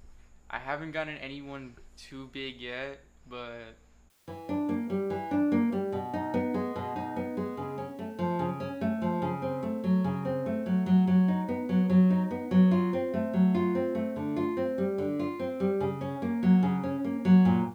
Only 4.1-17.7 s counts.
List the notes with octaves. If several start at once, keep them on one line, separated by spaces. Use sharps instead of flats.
E3
D4
A#3
G3
E3
D4
A#3
G3
B2
D#4
B3
G#3
B2
D#4
B3
G#3
C#3
C#4
A3
F3
C#3
C#4
A3
F3
C#3
C4
A3
F#3
C#3
C4
A3
F#3
F#3
F#3
D#4
B3
F#3
F#3
D#4
B3
F#3
F4
C4
A3
F#3
F4
C4
A3
D3
F4
C4
G3
D3
F4
C4
G3
C#3
C#4
A#3
F#3
C#3
C#4
A#3
F#3
A#2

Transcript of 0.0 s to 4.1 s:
I haven't gotten anyone too big yet but